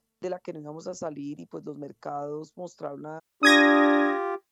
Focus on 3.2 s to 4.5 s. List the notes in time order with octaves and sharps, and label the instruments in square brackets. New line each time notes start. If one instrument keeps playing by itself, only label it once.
[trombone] D4 [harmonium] F4 G4 [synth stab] D#6 G#6 A#6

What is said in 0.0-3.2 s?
de la que no íbamos a salir y pues los mercados mostraron